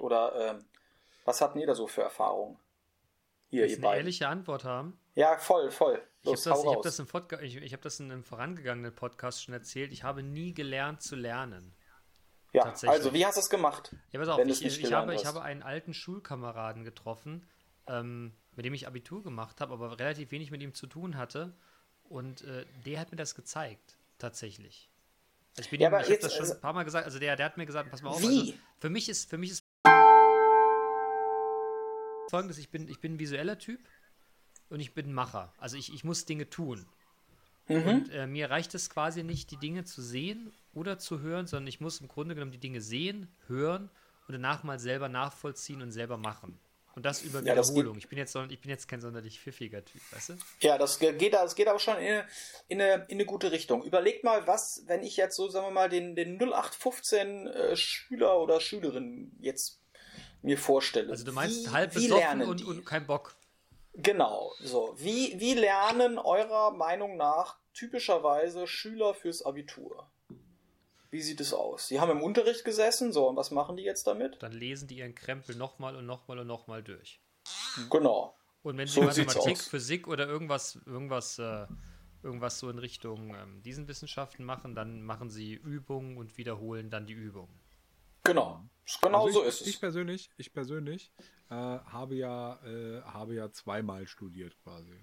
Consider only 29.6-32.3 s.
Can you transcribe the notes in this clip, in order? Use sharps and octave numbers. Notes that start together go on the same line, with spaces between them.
A4 G5 C6